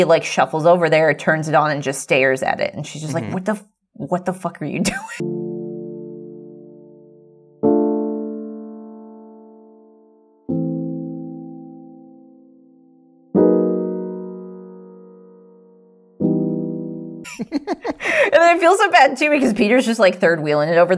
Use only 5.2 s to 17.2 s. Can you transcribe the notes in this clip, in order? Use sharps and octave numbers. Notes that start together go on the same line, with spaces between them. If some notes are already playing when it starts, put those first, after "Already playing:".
Already playing: D3 F3 A3
A3 D4 F4
E3 A3 C4
F#3 A#3 D#4 G#4 B4
E3 G3 B3 D#4 G4